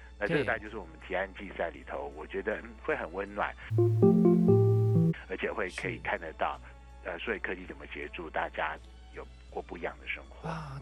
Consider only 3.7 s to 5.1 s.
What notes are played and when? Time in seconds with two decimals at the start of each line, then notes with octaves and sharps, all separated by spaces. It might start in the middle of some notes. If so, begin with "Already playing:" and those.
Already playing: A2
3.78 F4
4.02 F3 A3 G4
4.25 F4
4.48 A2 G4
4.95 E3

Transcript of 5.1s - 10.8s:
而且会可以看得到，呃，所以科技怎么协助大家。过不一样的生活啊！